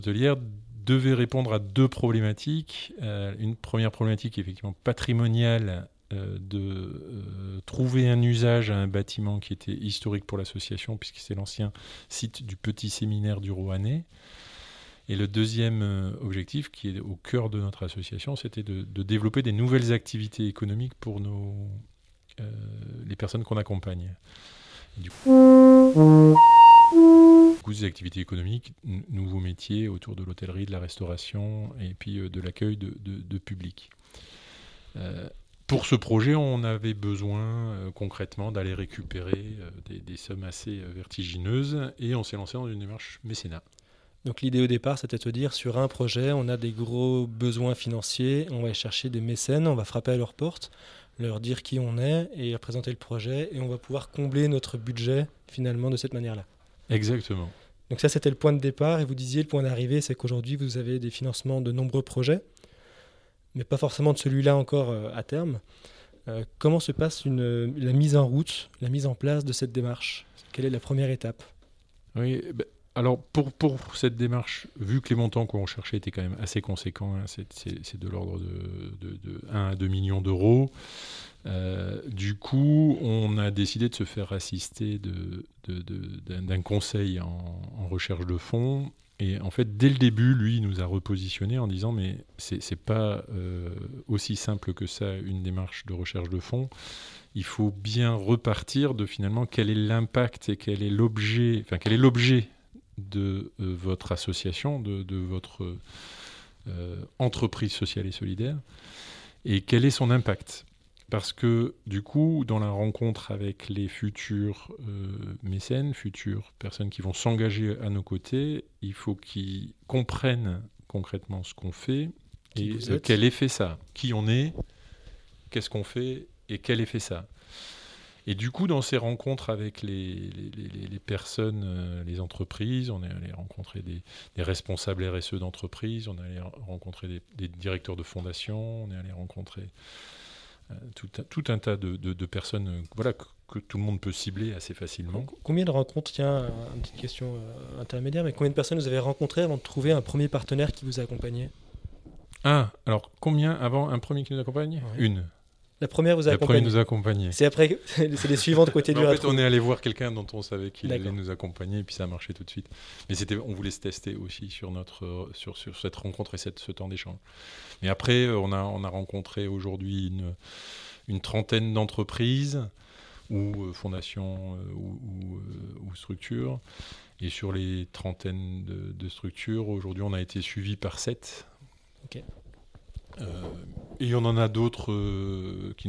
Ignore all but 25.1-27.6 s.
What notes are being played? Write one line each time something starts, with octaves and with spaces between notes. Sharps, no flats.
C4
D#3
A#5
E4